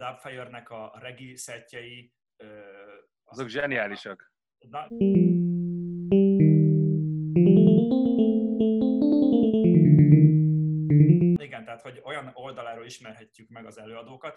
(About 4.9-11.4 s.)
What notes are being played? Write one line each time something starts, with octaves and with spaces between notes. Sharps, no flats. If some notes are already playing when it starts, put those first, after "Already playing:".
Already playing: A#3
G3
F3
G3
D#3
F3
G3
A3
A3
A#3
C4
A#3
A3
A3
C4
D4
D4
C4
A#3
A3
A3
F3
D#3
D3
D3
D#3
D3
D#3
F3
F3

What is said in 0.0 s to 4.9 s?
a Dubfire-nek a regi szettjei... Azok zseniálisak. Na,